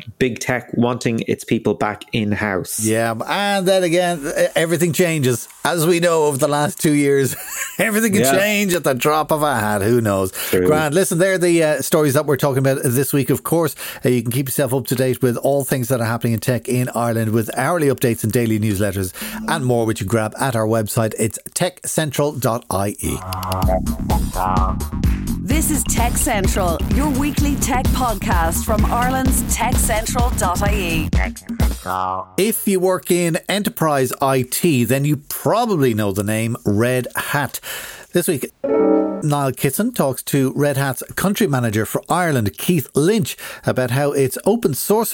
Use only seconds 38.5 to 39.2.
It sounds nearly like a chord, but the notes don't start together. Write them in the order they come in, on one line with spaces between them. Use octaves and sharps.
C#4 A4 D#4 G3